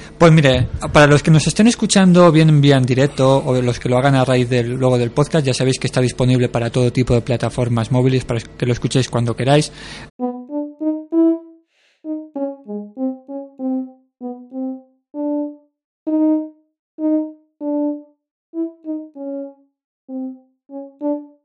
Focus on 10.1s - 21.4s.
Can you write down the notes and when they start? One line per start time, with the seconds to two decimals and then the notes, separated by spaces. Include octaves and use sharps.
10.20 B3
10.50 D4
10.81 D#4
11.12 E4
12.05 D#4
12.36 C#4
12.67 G#3
12.98 C4
13.29 C#4
13.60 C4
14.22 B3
14.53 C4
15.15 D4
16.07 D#4
17.00 D#4
17.61 D4
18.55 E4
18.86 D#4
19.16 C#4
20.09 C4
20.71 C#4
21.02 D4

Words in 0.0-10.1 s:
Pues mire, para los que nos estén escuchando bien en vía en directo o los que lo hagan a raíz del luego del podcast, ya sabéis que está disponible para todo tipo de plataformas móviles para que lo escuchéis cuando queráis